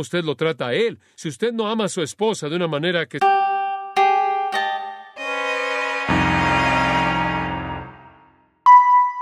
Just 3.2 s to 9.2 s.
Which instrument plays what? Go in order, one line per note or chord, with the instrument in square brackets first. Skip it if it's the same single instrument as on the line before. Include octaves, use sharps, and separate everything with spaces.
[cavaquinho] G4
G4 G#4
G4 D#5 A5
[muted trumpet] C#4 [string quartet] B4 C5 D#5
[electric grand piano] C2 F2 D#4 [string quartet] D#5 F5 G5 [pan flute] A#5
[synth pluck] B5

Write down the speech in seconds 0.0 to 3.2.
usted lo trata a Él. Si usted no ama a su esposa de una manera que